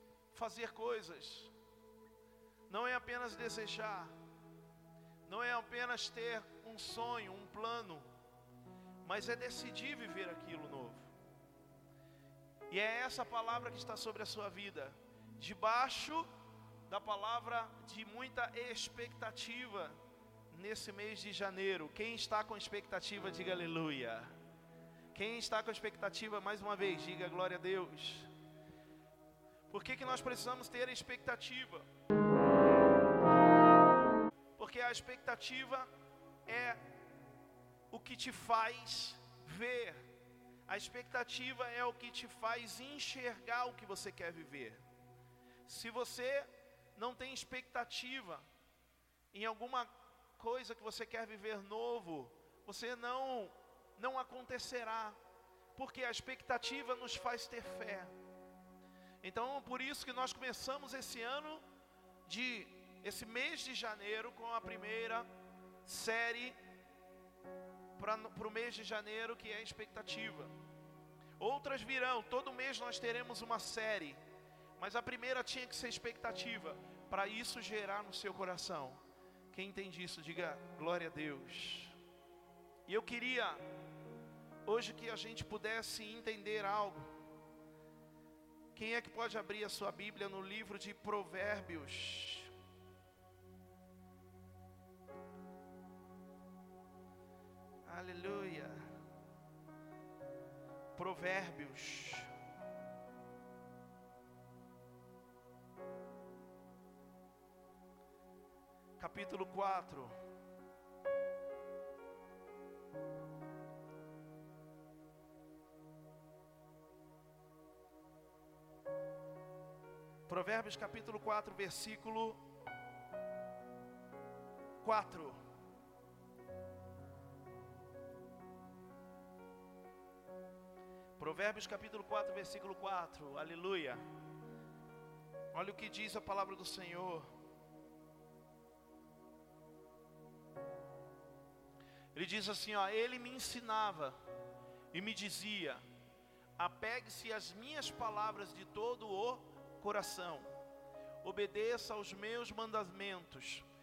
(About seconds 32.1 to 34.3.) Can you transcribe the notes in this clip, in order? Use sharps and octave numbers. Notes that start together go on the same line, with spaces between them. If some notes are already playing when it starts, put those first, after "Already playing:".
Already playing: D#3 G#3
E2 C#3 E3 G3 C4
C3 F3 A#3 D#4
A3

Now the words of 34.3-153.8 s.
Porque a expectativa é o que te faz ver, a expectativa é o que te faz enxergar o que você quer viver. Se você não tem expectativa em alguma coisa que você quer viver novo, você não não acontecerá, porque a expectativa nos faz ter fé. Então, por isso que nós começamos esse ano de esse mês de janeiro com a primeira série para o mês de janeiro, que é a expectativa. Outras virão, todo mês nós teremos uma série, mas a primeira tinha que ser expectativa, para isso gerar no seu coração. Quem entende isso, diga glória a Deus. E eu queria, hoje, que a gente pudesse entender algo. Quem é que pode abrir a sua Bíblia no livro de Provérbios? Aleluia. Provérbios. Capítulo 4. Provérbios capítulo 4, versículo 4. Provérbios capítulo 4, versículo 4. Aleluia. Olha o que diz a palavra do Senhor. Ele diz assim, ó, ele me ensinava e me dizia: Apegue-se às minhas palavras de todo o coração. Obedeça aos meus mandamentos